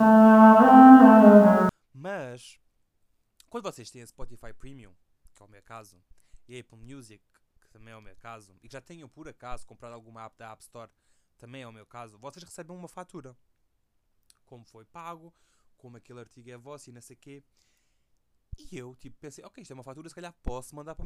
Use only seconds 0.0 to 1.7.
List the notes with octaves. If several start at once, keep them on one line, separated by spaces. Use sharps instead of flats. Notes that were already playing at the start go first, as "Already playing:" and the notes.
Already playing: A3
A3
C4
C4
A3
G#3
F#3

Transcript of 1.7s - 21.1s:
mas quando vocês têm a Spotify Premium, que é o meu caso, e a Apple Music, que também é o meu caso, e que já tenham por acaso comprado alguma app da App Store, também é o meu caso, vocês recebem uma fatura. Como foi pago, como aquele artigo é vosso e não sei o quê. E eu, tipo, pensei, ok, isto é uma fatura, se calhar posso mandar para o